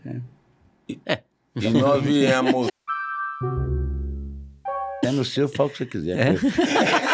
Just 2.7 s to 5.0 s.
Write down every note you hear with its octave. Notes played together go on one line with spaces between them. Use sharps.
D6 E6 G6
C3 F#4
C#2
C#5 G5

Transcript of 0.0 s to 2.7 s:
É. e nós viemos.